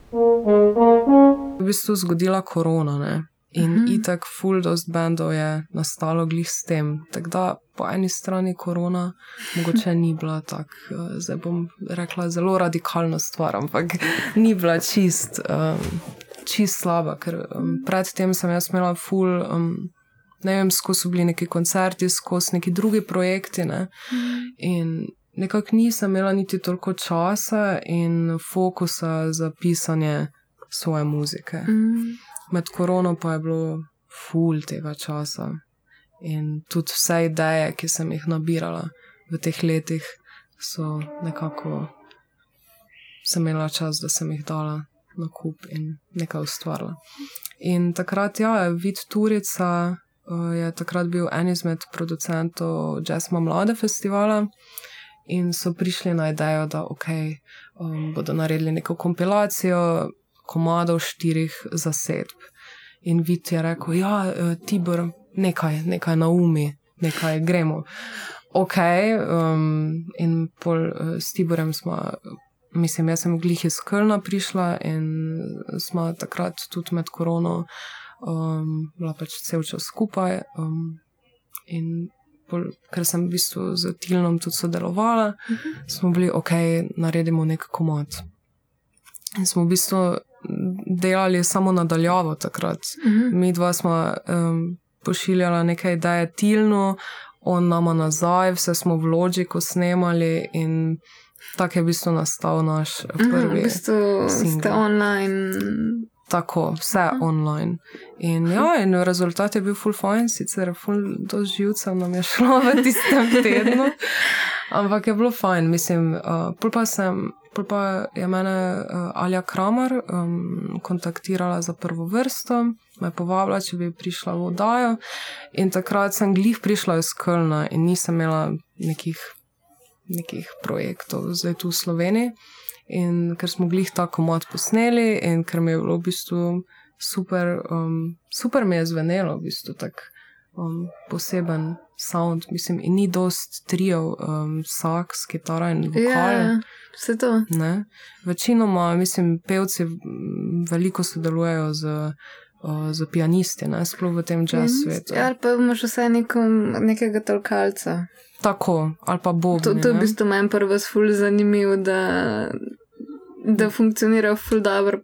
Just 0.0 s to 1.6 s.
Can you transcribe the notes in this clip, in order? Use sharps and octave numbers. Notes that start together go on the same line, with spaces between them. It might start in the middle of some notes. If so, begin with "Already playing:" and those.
A#3
G#3
A#3
C#4